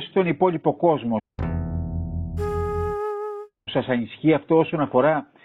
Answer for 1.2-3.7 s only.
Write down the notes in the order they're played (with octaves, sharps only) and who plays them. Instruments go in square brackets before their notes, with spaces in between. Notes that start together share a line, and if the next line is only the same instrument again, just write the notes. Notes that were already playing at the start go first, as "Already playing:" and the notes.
[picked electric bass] F1 E2
[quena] G#4